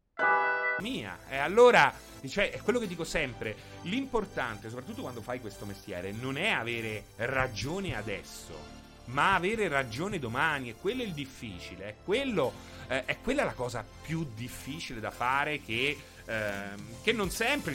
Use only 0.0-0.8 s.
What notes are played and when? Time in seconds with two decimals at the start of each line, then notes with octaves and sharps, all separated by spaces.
0.19 G4 B4 D#5 E5 G#5 F#6